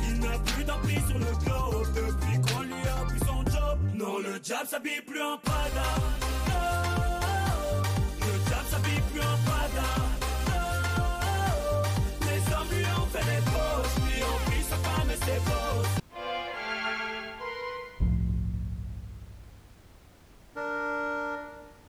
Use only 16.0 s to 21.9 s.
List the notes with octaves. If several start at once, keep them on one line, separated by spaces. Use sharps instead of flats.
B3 F4 C5 D5 F5 G#5
A3 G4 A4 F6 G#6 C7
A#4 B4 C6
G1 C2 A2 F3
D4 A#4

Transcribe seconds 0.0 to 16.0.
Il n'a plus d'emprise sur le globe depuis qu'on Le job s'habille plus en Prada. Le job s'habille plus en Prada. Les hommes lui ont fait les poches, lui ont pris sa femme et ses gosses.